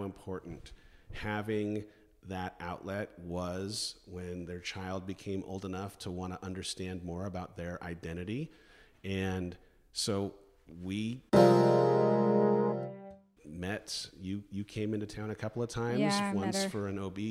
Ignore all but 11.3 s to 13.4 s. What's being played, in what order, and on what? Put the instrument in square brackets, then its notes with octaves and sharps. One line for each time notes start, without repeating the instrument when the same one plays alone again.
[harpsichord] C3 F3 [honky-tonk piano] G3 [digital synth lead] G#3 [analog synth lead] A#4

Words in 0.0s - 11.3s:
important having that outlet was when their child became old enough to want to understand more about their identity. And so we